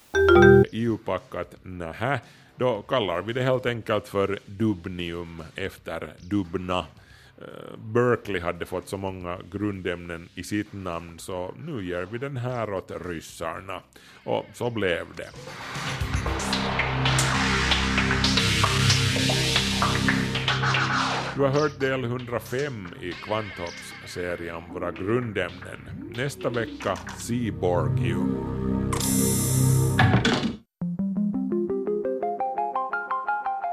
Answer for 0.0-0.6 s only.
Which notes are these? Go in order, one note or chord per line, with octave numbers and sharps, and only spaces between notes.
E2 G4
F4
B2 G3
G4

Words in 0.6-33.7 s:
e IUPAC att nähä, då kallar vi det helt enkelt för dubnium efter Dubna. Eh, Berkeley hade fått så många grundämnen i sitt namn så nu ger vi den här åt ryssarna. Och så blev det. Du har hört del 105 i Kvanthopps serie om våra grundämnen. Nästa vecka Seaborgium.